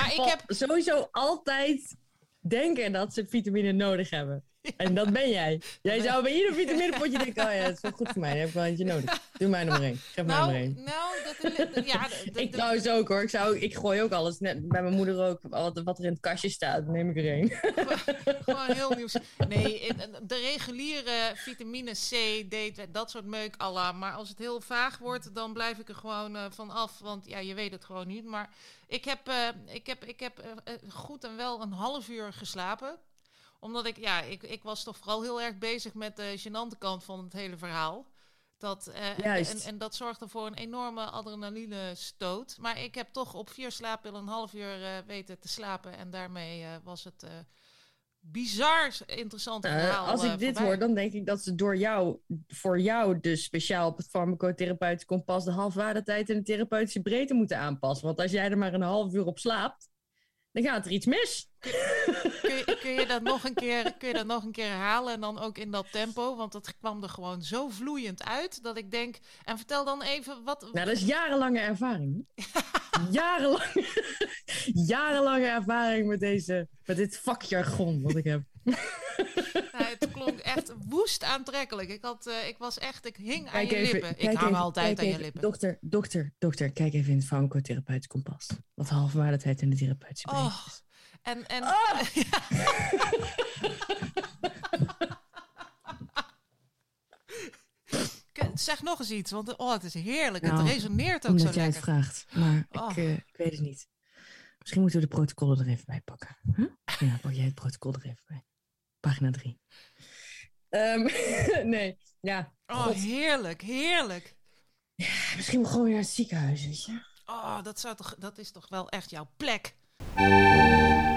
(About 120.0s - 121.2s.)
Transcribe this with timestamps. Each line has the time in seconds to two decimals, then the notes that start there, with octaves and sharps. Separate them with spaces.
120.17 G2 G5 A5
120.50 D#2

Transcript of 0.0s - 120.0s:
maar ik heb sowieso altijd denken dat ze vitamine nodig hebben. En dat ben jij. Jij zou bij ieder vitaminepotje denken, oh ja, dat is wel goed voor mij. Dan heb ik wel eentje nodig. Doe mij nog maar één. Geef mij nog Nou, één. nou dat, ja, Ik trouwens ook hoor. Ik, zou, ik gooi ook alles. Net bij mijn moeder ook. Wat, wat er in het kastje staat, neem ik er één. Gewoon heel nieuws. Nee, de reguliere vitamine C, D, dat soort meuk alla. Maar als het heel vaag wordt, dan blijf ik er gewoon eh, van af. Want ja, je weet het gewoon niet. Maar ik heb, eh, ik heb, ik heb eh, goed en wel een half uur geslapen. Omdat ik, ja, ik, ik was toch vooral heel erg bezig met de gênante kant van het hele verhaal. Dat, eh, Juist. en, en dat zorgde voor een enorme adrenaline stoot. Maar ik heb toch op vier slaappillen een half uur eh, weten te slapen. En daarmee eh, was het bizar interessante Eh, verhaal. als ik dit voorbij. hoor, dan denk ik dat ze door jou, voor jou dus speciaal op het farmacotherapeutisch kompas de halfwaardetijd en de therapeutische breedte moeten aanpassen. Want als jij er maar een half uur op slaapt, dan gaat er iets mis. Kun je, kun, je dat nog een keer, kun je dat nog een keer herhalen en dan ook in dat tempo? Want het kwam er gewoon zo vloeiend uit dat ik denk... En vertel dan even wat... Nou, dat is jarenlange ervaring. hè? Jarenlang, jarenlange ervaring met, deze, met dit vakjargon wat ik heb. Nou, het klonk echt woest aantrekkelijk. Ik, had, eh, ik was echt... Ik hing aan je lippen. Ik hang even, altijd aan je lippen. Dokter, dokter, dokter, kijk even in het farmacotherapeutisch kompas. Wat halfwaardetijd en de therapeutische Oh, en... en K- Zeg nog eens iets, want oh, het is heerlijk. Nou, het resoneert ook zo Omdat jij het lekker. vraagt. Maar Oh. ik, eh, ik weet het niet. Misschien moeten we de protocollen er even bij pakken. Huh? Ja, pak jij het protocol er even bij. Pagina 3. nee, ja. Oh, God. heerlijk, heerlijk. Misschien wel gewoon weer naar het ziekenhuis, weet je. Oh, dat, zou toch, dat is toch wel echt jouw plek.